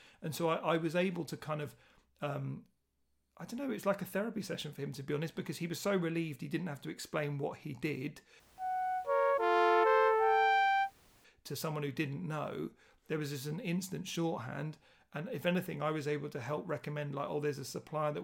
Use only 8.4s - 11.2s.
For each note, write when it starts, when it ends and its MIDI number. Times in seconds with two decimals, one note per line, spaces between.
8.60 9.01 78
9.07 9.32 70
9.07 9.38 73
9.40 9.85 65
9.40 10.67 69
9.85 10.11 72
10.19 10.84 79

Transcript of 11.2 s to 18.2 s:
to someone who didn't know. There was just an instant shorthand. And if anything, I was able to help recommend, like, oh, there's a supplier that